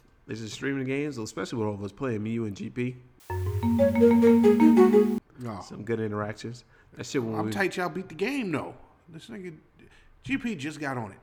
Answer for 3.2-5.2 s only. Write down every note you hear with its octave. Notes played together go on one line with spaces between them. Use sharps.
F#2
G#2
A#3
G#3 C#5
A#3
A#4
A#3
A#4
A#3
G#3 G#4
A#3 D#4
G#3 F#4
G#3 G#4